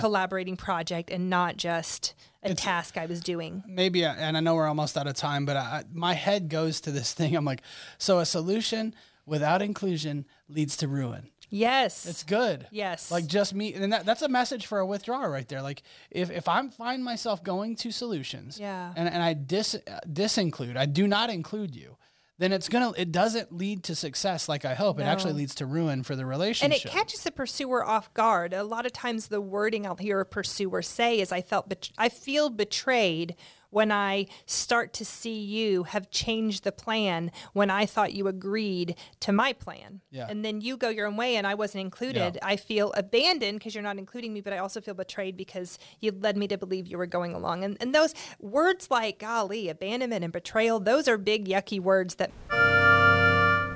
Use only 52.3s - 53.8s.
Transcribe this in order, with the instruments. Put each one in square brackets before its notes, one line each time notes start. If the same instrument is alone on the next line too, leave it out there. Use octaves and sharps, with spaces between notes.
[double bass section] G2 C3 F3 [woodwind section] A#3 D6 F6 [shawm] D5